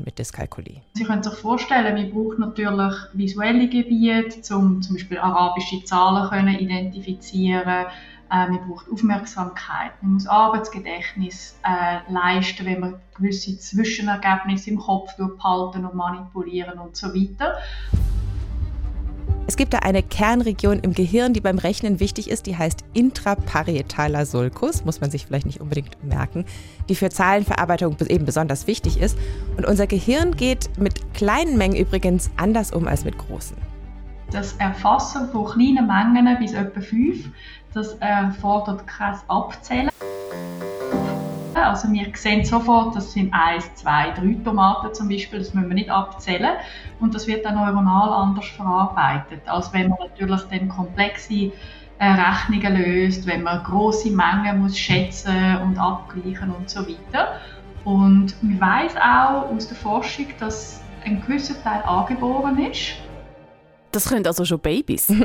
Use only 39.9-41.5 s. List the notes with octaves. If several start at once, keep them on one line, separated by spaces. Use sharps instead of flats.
G2
F2
G2
C3
G2 A#2 D#3 G3 C4 D#4